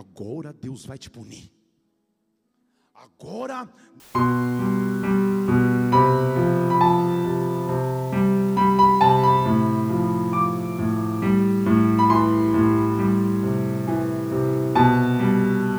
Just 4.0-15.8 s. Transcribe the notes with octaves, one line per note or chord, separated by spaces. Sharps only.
B2 C6
G3
G3
B2
C3 B5
F3
B5
F3 A5
C3
C3
G3
G3 B5
B5
C3 A5
B5
A2
F3
F3 D6
A2
G3
A2
B5
E3 C6
A2
G3
C3
E3
C3
B2 A5
G3